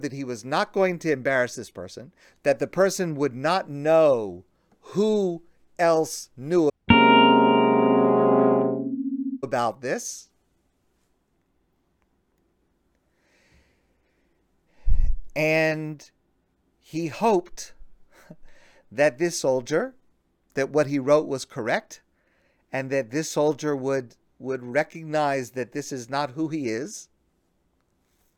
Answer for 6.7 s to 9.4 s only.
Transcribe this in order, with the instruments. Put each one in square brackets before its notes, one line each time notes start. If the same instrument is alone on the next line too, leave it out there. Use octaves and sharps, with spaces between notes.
[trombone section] C3 F#3 G#3 [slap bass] A#3 C4 C#4 [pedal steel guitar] A#4